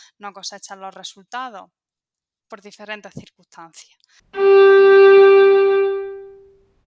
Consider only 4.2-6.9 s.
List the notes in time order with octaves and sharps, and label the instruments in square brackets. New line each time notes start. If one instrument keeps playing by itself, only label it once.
[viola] G4